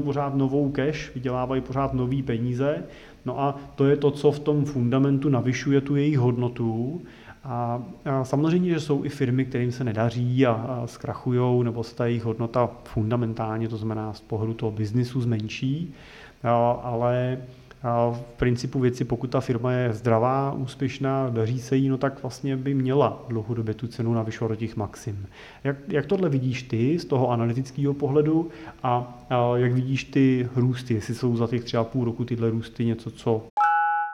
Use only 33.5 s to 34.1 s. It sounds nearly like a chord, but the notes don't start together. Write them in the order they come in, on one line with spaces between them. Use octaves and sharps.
G#5 E6 F#6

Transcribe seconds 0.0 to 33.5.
pořád novou cash, vydělávají pořád nové peníze, no a to je to, co v tom fundamentu navyšuje tu jejich hodnotu A, samozřejmě, že jsou i firmy, kterým se nedaří a, zkrachují, nebo se ta jejich hodnota fundamentálně, to znamená z pohledu toho biznisu zmenší, ale v principu věci, pokud ta firma je zdravá, úspěšná, daří se jí, no tak vlastně by měla dlouhodobě tu cenu navyšovat do těch maxim. Jak, jak tohle vidíš ty z toho analytického pohledu a, a jak vidíš ty růsty, jestli jsou za těch třeba půl roku tyhle růsty něco, co